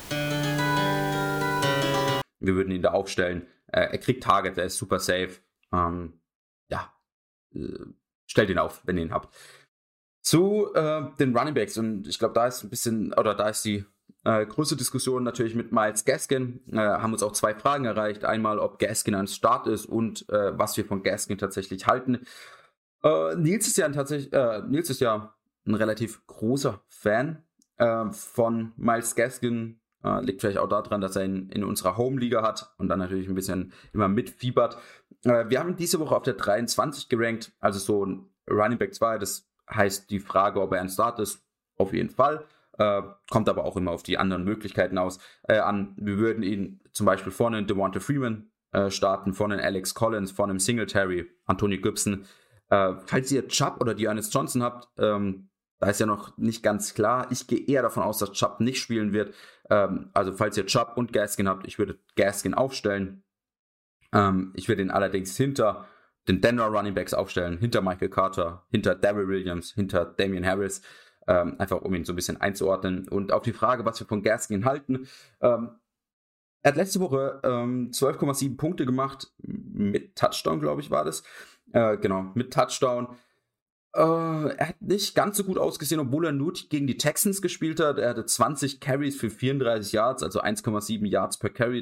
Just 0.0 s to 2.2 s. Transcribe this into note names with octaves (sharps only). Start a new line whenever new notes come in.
D3
A4
G#4
B4
G3
A#4
B4
C#3
E4
G4
C3